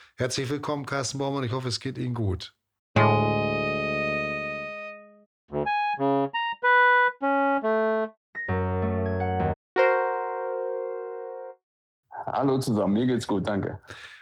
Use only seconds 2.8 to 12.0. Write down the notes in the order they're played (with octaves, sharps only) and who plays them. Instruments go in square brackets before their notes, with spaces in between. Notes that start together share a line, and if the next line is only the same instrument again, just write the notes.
[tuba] D2 [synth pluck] A2 [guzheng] G#3 [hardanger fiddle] D#5
[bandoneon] D2
G#5
C#3
A#5
B4
C#4
A3
[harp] A#6
F#2
A3
G#6
F#5
D#2
[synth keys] F#4 A#4 C5